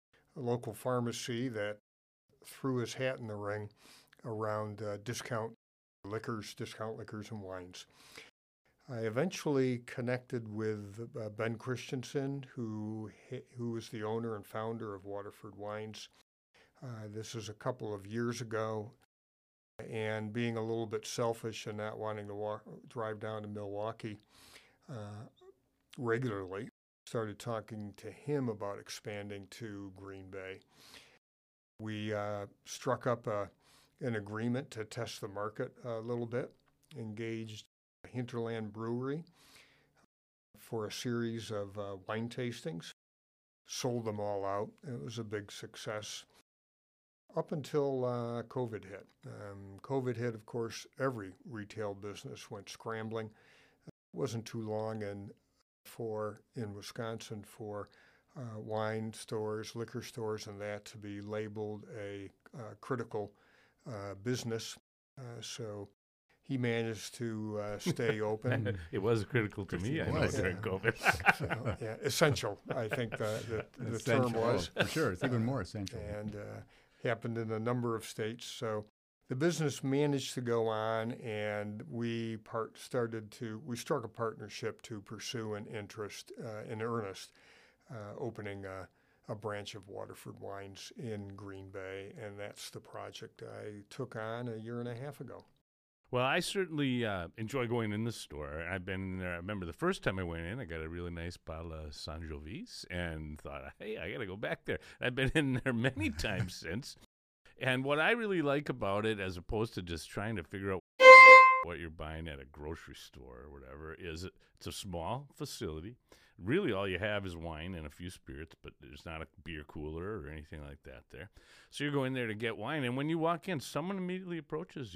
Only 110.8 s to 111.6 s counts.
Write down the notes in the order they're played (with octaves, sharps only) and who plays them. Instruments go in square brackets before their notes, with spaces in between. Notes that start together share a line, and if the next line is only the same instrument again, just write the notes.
[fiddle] C5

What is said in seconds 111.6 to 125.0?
what you're buying at a grocery store or whatever, is it's a small facility. Really, all you have is wine and a few spirits, but there's not a beer cooler or anything like that there. So you're going there to get wine, and when you walk in, someone immediately approaches